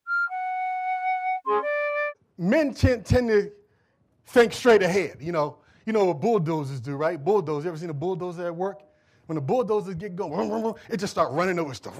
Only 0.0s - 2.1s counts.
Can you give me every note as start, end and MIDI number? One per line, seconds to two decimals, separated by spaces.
0.06 0.27 89
0.30 1.35 78
1.45 1.58 61
1.45 1.58 68
1.45 1.58 84
1.60 2.10 74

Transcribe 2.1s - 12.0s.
men tend, tend to think straight ahead. You know, you know what bulldozers do, right? Bulldozers. You ever seen a bulldozer at work? When the bulldozers get going, it just start running over stuff.